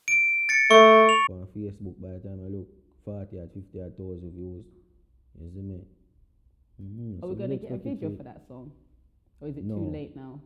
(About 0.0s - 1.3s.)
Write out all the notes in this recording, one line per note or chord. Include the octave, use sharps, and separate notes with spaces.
D7
A6 C#7
A3 C#6
F7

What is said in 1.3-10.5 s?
on Facebook by the time I look 40 or 50 or 1,000 views. You see me? Mm-hmm. Are we going to get a video for that song? Or is it No. too late now?